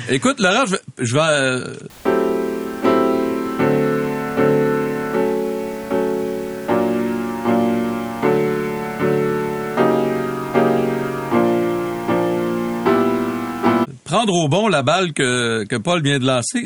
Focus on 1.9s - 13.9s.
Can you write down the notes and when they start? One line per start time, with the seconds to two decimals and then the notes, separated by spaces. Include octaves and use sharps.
2.05 F#3 A3 C4 E4 G4
2.82 F#3 A3 C4 E4 G4
3.59 D3 F#3 A3 C4
4.37 D3 F#3 A3 C4
5.13 F#3 A3 C#4
5.91 F#3 A3 C#4
6.68 A#2 F#3 A#3 D4
7.45 A#2 F#3 A#3 D4
8.22 D3 F#3 A3
8.99 D3 F#3 A3
9.77 C#3 F#3 A#3 D#4 G4
10.54 C#3 F#3 A#3 D#4 G4
11.31 A#2 F3 A#3 D4
12.08 A#2 F3 A#3 D4
12.85 A#2 G3 B3 E4 G4
13.63 A#2 G3 B3 E4 G4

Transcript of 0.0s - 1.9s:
Écoute, Laurent, je, vais euh,